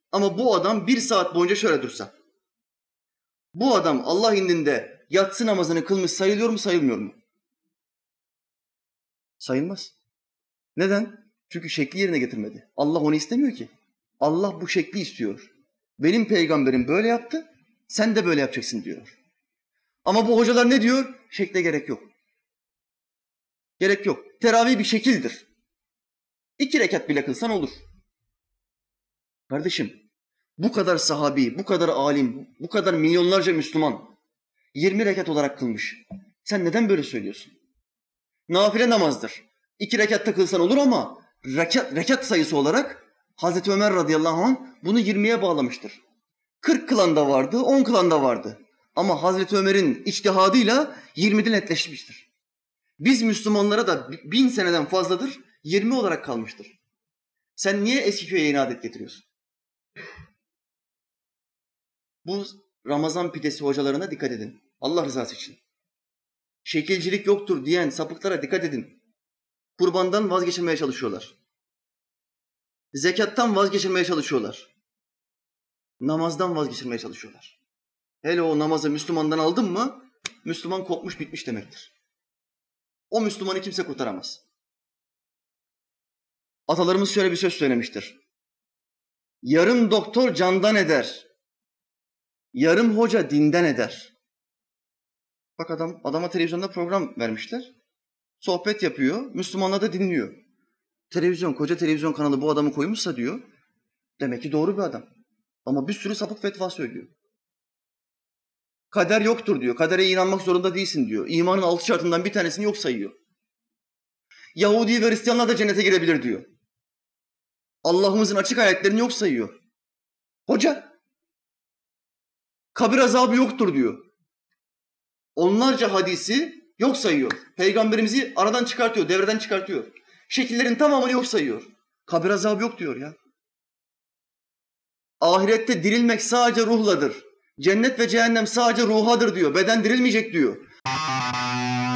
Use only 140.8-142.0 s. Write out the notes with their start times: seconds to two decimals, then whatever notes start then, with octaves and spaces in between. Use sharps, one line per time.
140.86 C3
140.95 D#3
141.08 C3
141.20 B2
141.33 B2